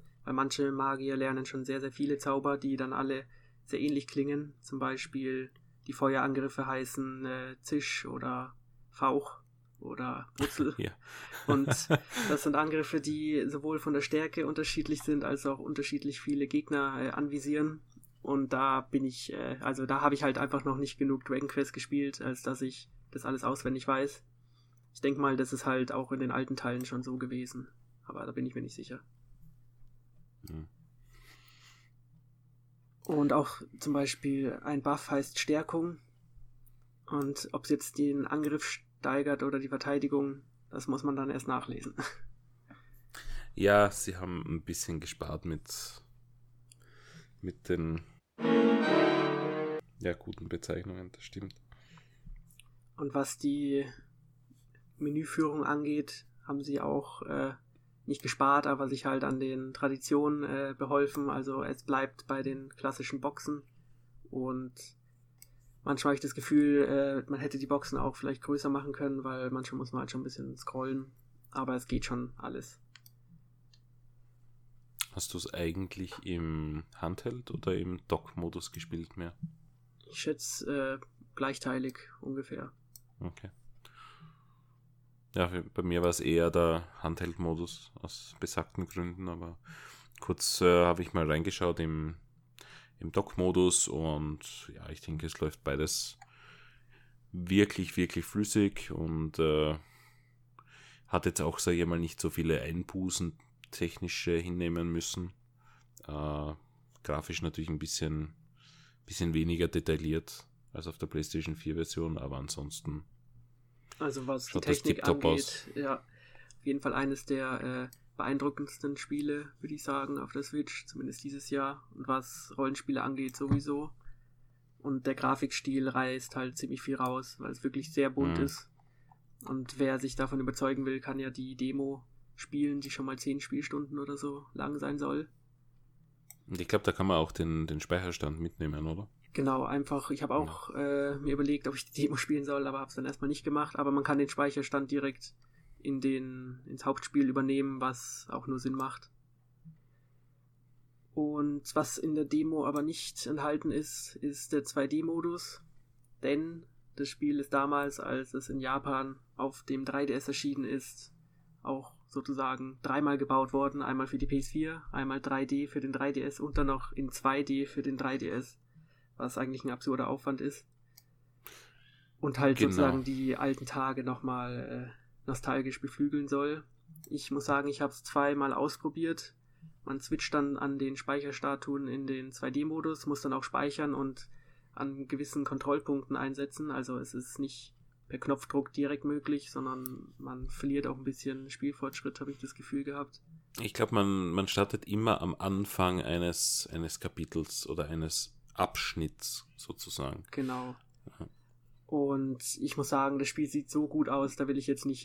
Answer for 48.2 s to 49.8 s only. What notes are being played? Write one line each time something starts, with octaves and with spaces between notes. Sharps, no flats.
E3 A3 A#3 C#4 A#4
D3 F#3 D#4 E4 G5
D#3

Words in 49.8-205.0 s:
ja, guten Bezeichnungen, das stimmt. Und was die Menüführung angeht, haben sie auch äh, nicht gespart, aber sich halt an den Traditionen äh, beholfen. Also es bleibt bei den klassischen Boxen und manchmal habe ich das Gefühl, äh, man hätte die Boxen auch vielleicht größer machen können, weil manchmal muss man halt schon ein bisschen scrollen. Aber es geht schon alles. Hast du es eigentlich im Handheld oder im Dock-Modus gespielt mehr? Ich schätze äh, gleichteilig ungefähr. Okay. Ja, bei mir war es eher der Handheld-Modus aus besagten Gründen, aber kurz äh, habe ich mal reingeschaut im im Dock-Modus und ja, ich denke, es läuft beides wirklich, wirklich flüssig und äh, hat jetzt auch, sage ich mal, nicht so viele Einbußen technische hinnehmen müssen. Äh, grafisch natürlich ein bisschen, bisschen weniger detailliert als auf der PlayStation 4 Version, aber ansonsten. Also was die Technik angeht, aus. ja, auf jeden Fall eines der äh, beeindruckendsten Spiele, würde ich sagen, auf der Switch, zumindest dieses Jahr. Und was Rollenspiele angeht, sowieso. Und der Grafikstil reißt halt ziemlich viel raus, weil es wirklich sehr bunt mhm. ist. Und wer sich davon überzeugen will, kann ja die Demo spielen, die schon mal 10 Spielstunden oder so lang sein soll. Und ich glaube, da kann man auch den, den Speicherstand mitnehmen, oder? Genau, einfach, ich habe auch ja. äh, mir überlegt, ob ich die Demo spielen soll, aber habe es dann erstmal nicht gemacht. Aber man kann den Speicherstand direkt in den, ins Hauptspiel übernehmen, was auch nur Sinn macht. Und was in der Demo aber nicht enthalten ist, ist der 2D-Modus. Denn das Spiel ist damals, als es in Japan auf dem 3DS erschienen ist, auch sozusagen dreimal gebaut worden. Einmal für die PS4, einmal 3D für den 3DS und dann noch in 2D für den 3DS. Was eigentlich ein absurder Aufwand ist. Und halt genau. sozusagen die alten Tage nochmal äh, nostalgisch beflügeln soll. Ich muss sagen, ich habe es zweimal ausprobiert. Man switcht dann an den Speicherstatuen in den 2D-Modus, muss dann auch speichern und an gewissen Kontrollpunkten einsetzen. Also es ist nicht per Knopfdruck direkt möglich, sondern man verliert auch ein bisschen Spielfortschritt, habe ich das Gefühl gehabt. Ich glaube, man, man startet immer am Anfang eines, eines Kapitels oder eines Abschnitts sozusagen. Genau. Und ich muss sagen, das Spiel sieht so gut aus, da will ich jetzt nicht